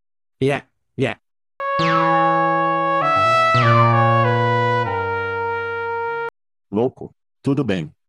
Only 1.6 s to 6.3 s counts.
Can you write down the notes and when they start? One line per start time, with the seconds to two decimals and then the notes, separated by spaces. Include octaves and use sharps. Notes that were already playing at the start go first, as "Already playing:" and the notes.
Already playing: C#5
1.79 E3
3.01 D3 E5
3.16 G2
3.25 A#2
3.32 B2
3.54 B2
3.62 A#2 D5
3.93 C#5
4.24 B4
4.85 G2 A#4
6.08 C#3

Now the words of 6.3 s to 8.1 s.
Louco. Tudo bem.